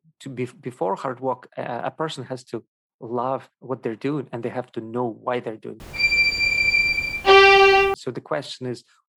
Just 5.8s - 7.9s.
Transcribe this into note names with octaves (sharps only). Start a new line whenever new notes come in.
D7
G4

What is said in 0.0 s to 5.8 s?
to be before hard work, uh, a person has to love what they're doing and they have to know why they're doing.